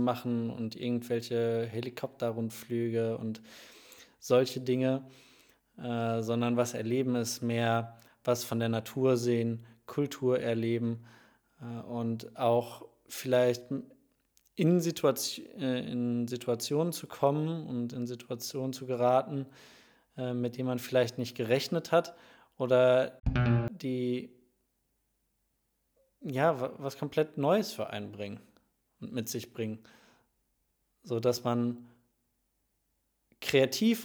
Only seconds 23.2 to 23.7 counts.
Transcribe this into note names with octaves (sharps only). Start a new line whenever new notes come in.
C3
B2
A#2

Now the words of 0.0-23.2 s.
machen und irgendwelche Helikopterrundflüge und solche Dinge, äh, sondern was erleben ist mehr was von der Natur sehen, Kultur erleben äh, und auch vielleicht in, Situation, äh, in Situationen zu kommen und in Situationen zu geraten, äh, mit denen man vielleicht nicht gerechnet hat oder